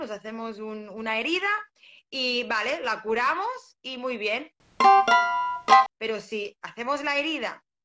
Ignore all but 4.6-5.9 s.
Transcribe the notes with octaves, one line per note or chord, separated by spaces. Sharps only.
G4 C6
F5 B5
E5 G5 C6 D#6